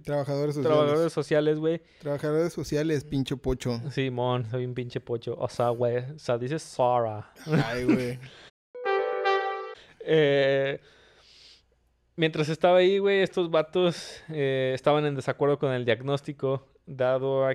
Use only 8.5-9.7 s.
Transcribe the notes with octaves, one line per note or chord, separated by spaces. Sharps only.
B4
G4 A4 C5
B4 D5
G4 B4
G4 A4